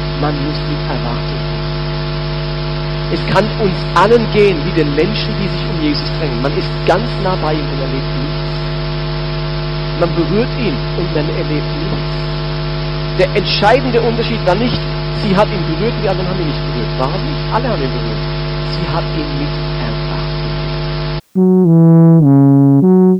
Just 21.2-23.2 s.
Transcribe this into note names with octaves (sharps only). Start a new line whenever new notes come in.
F#3
E3
C#3
F#3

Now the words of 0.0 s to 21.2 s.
Man muss mit Erwartung. Es kann uns allen gehen wie den Menschen, die sich um Jesus drängen. Man ist ganz nah bei ihm und erlebt nichts. Man berührt ihn und man erlebt nichts. Der entscheidende Unterschied war nicht, sie hat ihn berührt, die anderen haben ihn nicht berührt. Warum nicht? Alle haben ihn berührt. Sie hat ihn mit erwartet.